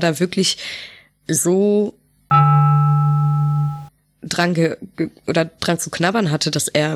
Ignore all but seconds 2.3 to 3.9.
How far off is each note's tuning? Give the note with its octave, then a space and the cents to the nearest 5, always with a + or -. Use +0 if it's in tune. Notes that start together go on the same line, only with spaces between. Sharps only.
D3 +0 G#5 -20 E6 +0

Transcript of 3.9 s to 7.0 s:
dran ge oder dran zu knabbern hatte, dass er